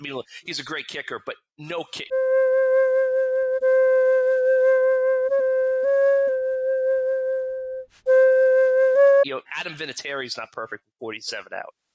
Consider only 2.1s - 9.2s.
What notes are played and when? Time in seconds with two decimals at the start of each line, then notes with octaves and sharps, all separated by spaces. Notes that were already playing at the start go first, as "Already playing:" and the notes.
Already playing: C5
3.61 C5
5.30 C#5
5.40 C5
5.84 C#5
6.28 C5
8.07 C5
8.96 C#5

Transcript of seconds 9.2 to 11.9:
you know, Adam Vinatieri is not perfect with 47 out.